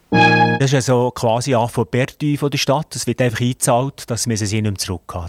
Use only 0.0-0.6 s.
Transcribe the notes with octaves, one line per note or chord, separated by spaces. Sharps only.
A#2 F3 A#3 D#4 G#5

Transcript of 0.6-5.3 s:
Das ist also quasi auch von der Stadt. Das wird einfach eingezahlt, das müssen sie nicht mehr zurückhaben.